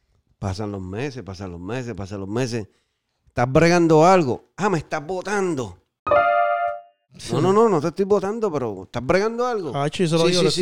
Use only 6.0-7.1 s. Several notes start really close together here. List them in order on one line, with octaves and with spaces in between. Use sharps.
D#6 D5 F5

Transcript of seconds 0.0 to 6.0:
Pasan los meses, pasan los meses, pasan los meses. Estás bregando algo. Ah, me estás votando.